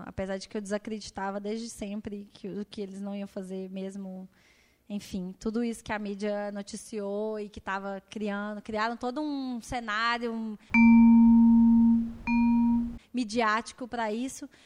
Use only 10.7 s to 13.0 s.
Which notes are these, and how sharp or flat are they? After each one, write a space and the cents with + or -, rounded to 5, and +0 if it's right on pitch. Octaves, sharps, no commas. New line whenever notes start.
A#3 -20
A#3 +15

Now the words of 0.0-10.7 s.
Apesar de que eu desacreditava desde sempre que o que eles não iam fazer mesmo enfim, tudo isso que a mídia noticiou e que estava criando, criaram todo um cenário